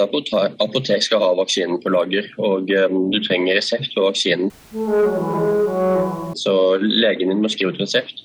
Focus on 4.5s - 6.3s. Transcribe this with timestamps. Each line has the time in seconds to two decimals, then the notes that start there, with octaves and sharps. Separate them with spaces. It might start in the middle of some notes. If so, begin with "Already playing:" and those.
4.72 A3
4.87 G#3
5.03 F#3
5.13 F#3
5.17 E3
5.33 G#3
5.64 F#3
5.95 E3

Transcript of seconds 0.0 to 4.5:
apote- apotek skal ha vaksinen på lager, og eh, du trenger resept for vaksinen.